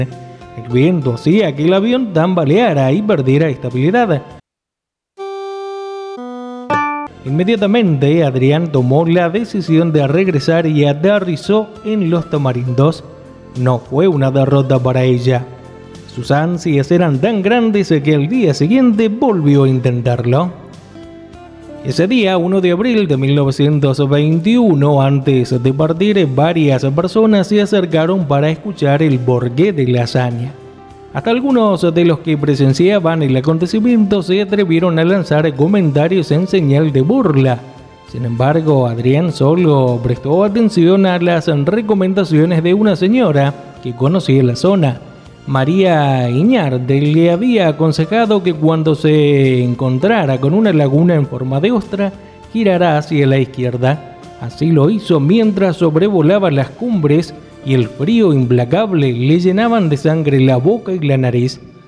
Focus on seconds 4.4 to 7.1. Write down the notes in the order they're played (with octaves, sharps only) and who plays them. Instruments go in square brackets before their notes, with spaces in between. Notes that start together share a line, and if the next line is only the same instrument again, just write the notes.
[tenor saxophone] G4
B3
[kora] D4 D5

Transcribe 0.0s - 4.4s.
El viento hacía que el avión tambaleara y perdiera estabilidad.